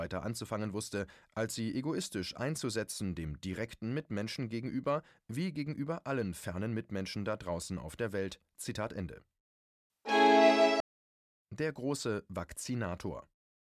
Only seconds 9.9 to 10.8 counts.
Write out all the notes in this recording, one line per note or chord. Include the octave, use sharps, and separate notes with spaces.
A3 C#4 E4 G#4 G#5
E5